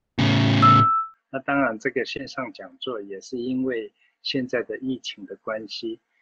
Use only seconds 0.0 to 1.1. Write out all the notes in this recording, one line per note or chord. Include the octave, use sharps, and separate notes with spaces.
A2 C#3
E6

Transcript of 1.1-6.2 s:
那当然，这个线上讲座也是因为现在的疫情的关系。